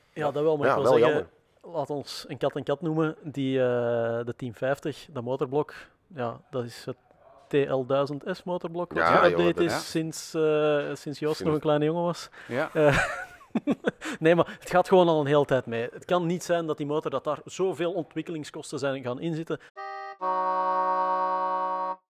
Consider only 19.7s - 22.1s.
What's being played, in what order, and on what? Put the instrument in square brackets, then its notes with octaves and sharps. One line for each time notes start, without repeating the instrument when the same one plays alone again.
[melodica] G4 D#5
F#3 D#4 F#4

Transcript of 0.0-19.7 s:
Ja, dat wel, maar ik wil zeggen... Jammer. Laat ons een kat en kat noemen. Die, uh, de 1050, dat motorblok, ja, dat is het TL1000S motorblok. Wat ja, geüpdate is sinds, uh, sinds Joost nog een kleine jongen was. Ja. Nee, maar het gaat gewoon al een hele tijd mee. Het kan niet zijn dat die motor, dat daar zoveel ontwikkelingskosten zijn gaan inzitten.